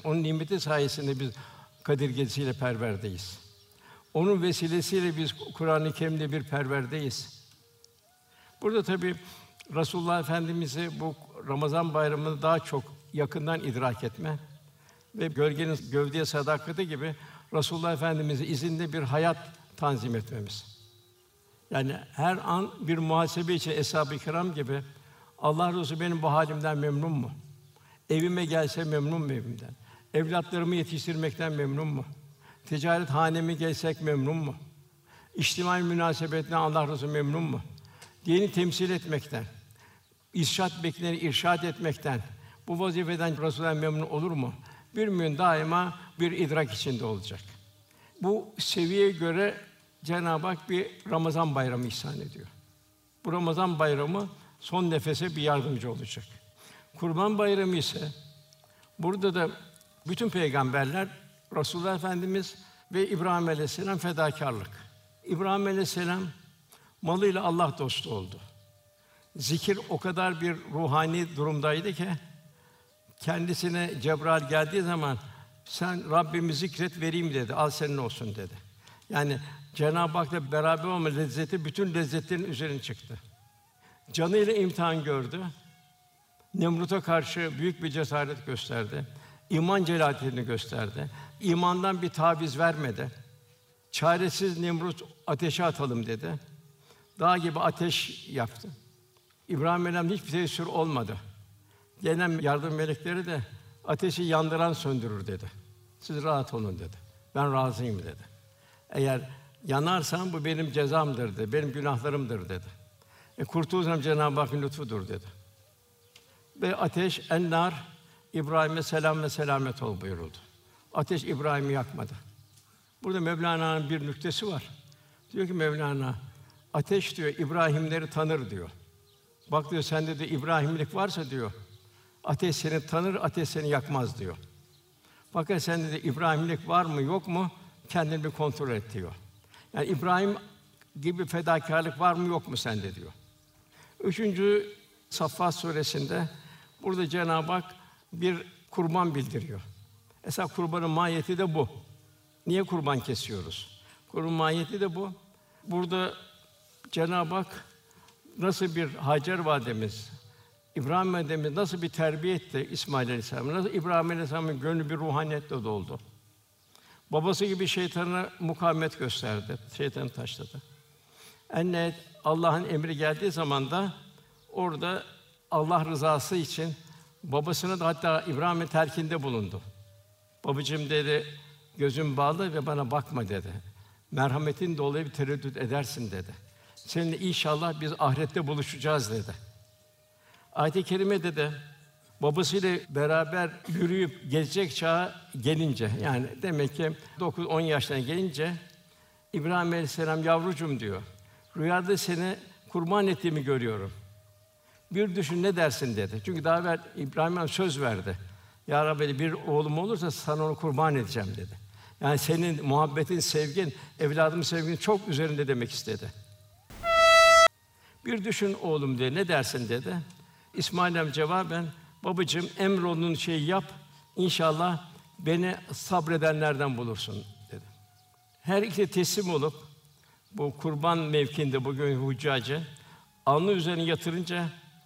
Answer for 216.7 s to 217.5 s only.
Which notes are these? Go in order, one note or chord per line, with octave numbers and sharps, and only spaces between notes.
E5